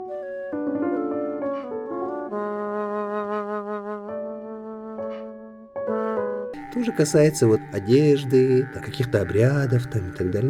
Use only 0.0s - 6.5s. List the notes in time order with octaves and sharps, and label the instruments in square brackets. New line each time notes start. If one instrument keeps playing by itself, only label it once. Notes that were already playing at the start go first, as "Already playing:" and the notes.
Already playing: [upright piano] F#4
[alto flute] D5
C#5
[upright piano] D4 [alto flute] B4
[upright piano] C#4
D4
F4
[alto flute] B4
A4
[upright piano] D5
[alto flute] C#4 [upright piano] C#5
[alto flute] B3
[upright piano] A4
[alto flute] C#4 [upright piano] F4
[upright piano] F#4
[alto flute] D4
G#3
[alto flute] A3 [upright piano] D5
[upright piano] C#5
C#5
[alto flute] A3 [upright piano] B4
[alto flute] G#3 [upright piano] B4